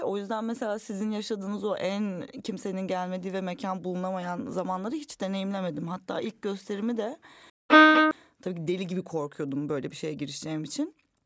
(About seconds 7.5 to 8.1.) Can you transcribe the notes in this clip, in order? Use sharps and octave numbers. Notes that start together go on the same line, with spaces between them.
D#4